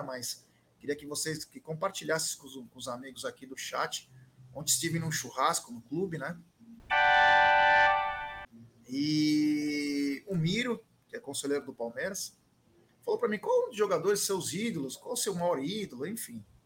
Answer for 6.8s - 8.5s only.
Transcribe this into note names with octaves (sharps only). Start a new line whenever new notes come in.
D5 F#5 G5 A5 B5 D6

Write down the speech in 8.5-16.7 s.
E o Miro, que é conselheiro do Palmeiras, falou para mim qual os jogadores seus ídolos, qual o seu maior ídolo, enfim.